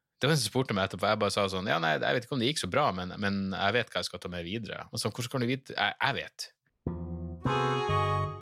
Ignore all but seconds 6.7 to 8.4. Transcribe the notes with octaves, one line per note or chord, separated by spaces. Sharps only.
E2 F3
C3 B3 F#4 G#4 A4 B4 C5
G1 D3 D#5 C#6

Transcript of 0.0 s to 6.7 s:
Det var en som spurte meg etterpå, jeg bare sa sånn Ja, nei, jeg vet ikke om det gikk så bra, men, men jeg vet hva jeg skal ta med videre. Og så, hvordan kan du vite jeg, jeg vet.